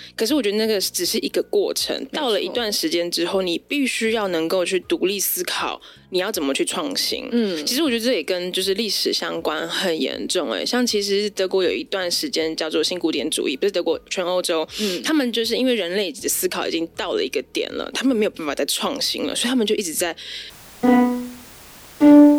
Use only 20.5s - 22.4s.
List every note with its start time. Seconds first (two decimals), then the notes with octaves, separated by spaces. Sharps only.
20.83 B3
22.01 D4